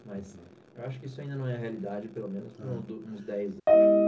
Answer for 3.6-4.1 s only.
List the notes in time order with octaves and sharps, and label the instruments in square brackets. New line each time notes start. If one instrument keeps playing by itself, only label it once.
[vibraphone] G#3 B3 E4 G4 [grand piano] D#5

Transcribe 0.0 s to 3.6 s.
Mas eu acho que isso ainda não é a realidade, pelo menos por uns, uns 10